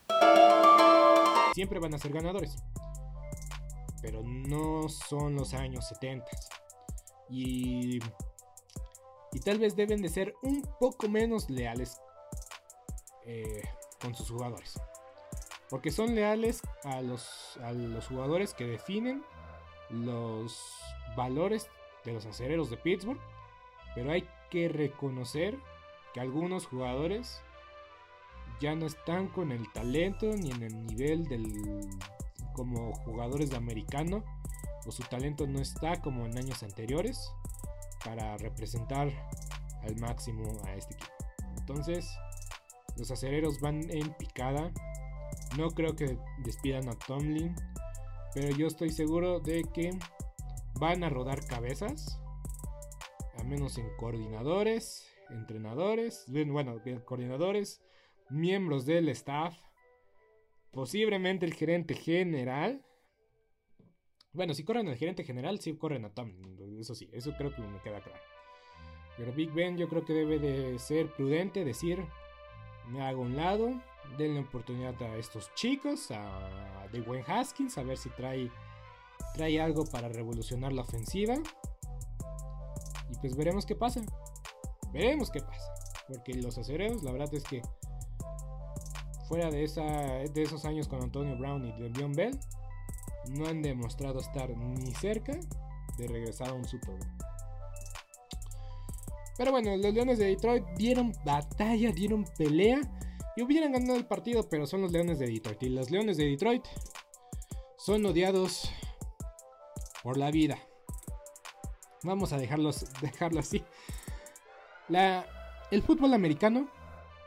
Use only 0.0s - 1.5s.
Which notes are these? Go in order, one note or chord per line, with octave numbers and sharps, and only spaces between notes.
E5
E4 A4 D5 F5
F5
C6
D6
E4 A4 D5 C6
D6
C6
C5 A#5